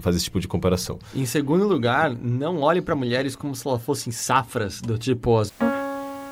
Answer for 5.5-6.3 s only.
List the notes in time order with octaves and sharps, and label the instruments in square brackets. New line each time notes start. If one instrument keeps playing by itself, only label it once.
[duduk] A#3 [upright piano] C#4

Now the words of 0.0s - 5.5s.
Fazer esse tipo de comparação. Em segundo lugar, não olhe pra mulheres como se elas fossem safras, do tipo, as